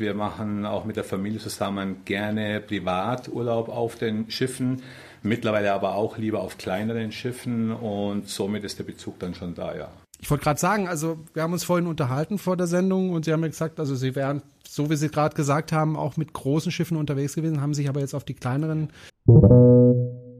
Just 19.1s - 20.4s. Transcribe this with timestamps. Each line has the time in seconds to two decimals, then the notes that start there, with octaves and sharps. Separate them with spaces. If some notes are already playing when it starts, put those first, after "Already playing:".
19.28 A#2
19.35 D#3
19.43 G2
19.50 B2